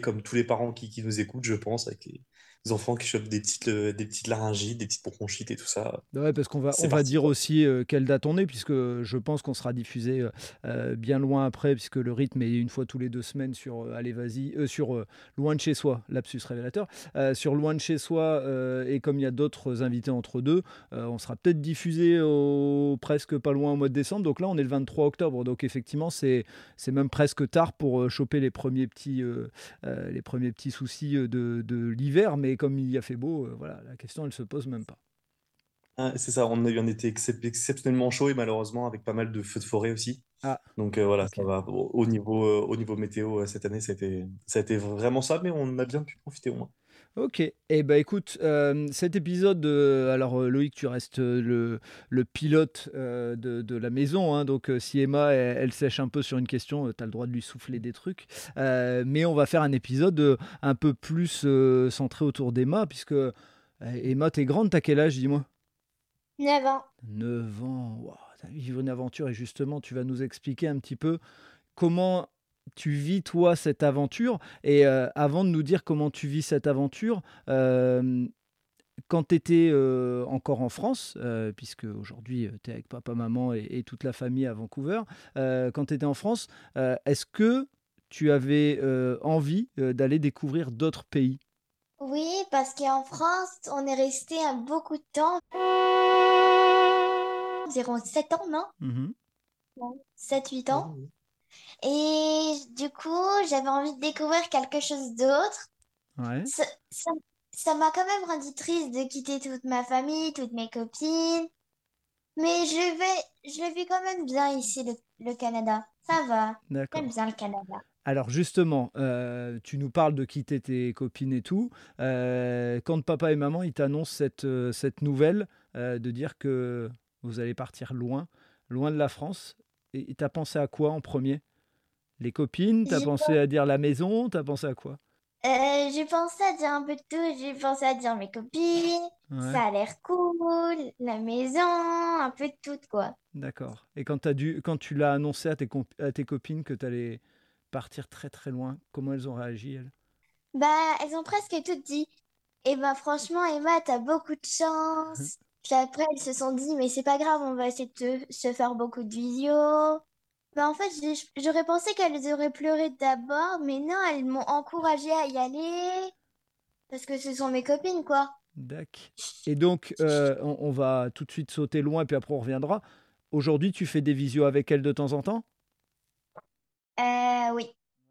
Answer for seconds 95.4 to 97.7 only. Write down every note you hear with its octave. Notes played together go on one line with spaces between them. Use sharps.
F#4 B4